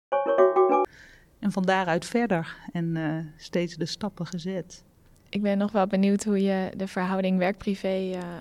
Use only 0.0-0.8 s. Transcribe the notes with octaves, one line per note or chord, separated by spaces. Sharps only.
C5 C#5 G#5 C#6
E4 A#4 C#5 C#6
F#4 C#5 E5 G5 D6
F#4 G5 D6
D4 B4 G#5 D6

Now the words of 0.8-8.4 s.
En van daaruit verder. En uh, steeds de stappen gezet. Ik ben nog wel benieuwd hoe je de verhouding werk-privé uh,